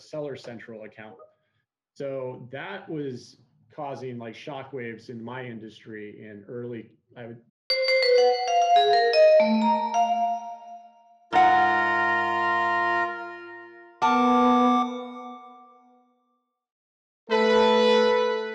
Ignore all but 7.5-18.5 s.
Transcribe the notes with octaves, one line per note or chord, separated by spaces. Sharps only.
C5
C5
B4
F#5
F5
F5
G#4
A#4
D#5
A3
A#5
F5
G#2 F4 A#4 F#5
B3 A#4 F#5 A5 D6
A3 A4 B4